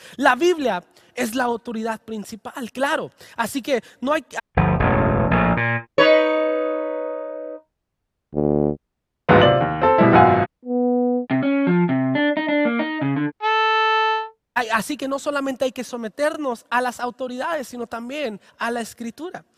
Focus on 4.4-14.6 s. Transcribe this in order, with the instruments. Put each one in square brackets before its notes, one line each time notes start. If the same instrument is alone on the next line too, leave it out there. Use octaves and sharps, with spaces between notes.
[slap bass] G1 D2 F3
E1 A1 F#2
A#1 A2
A#2
[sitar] D#4 B4 C#5
[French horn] D2
[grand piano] D1 G#1 D#2 F#3 G#3 B3
C3 F4 D5 F#7
D#2
C4 A4
B2 G3 E4
G#1 F#2 B2 F4 F#5 G#5
[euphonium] B3
[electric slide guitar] C3
C#4
F3
C3
D4
D#4
D4
A#3
D#4
C#3
D3
[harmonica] A4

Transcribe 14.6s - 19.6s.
así que no solamente hay que someternos a las autoridades, sino también a la escritura.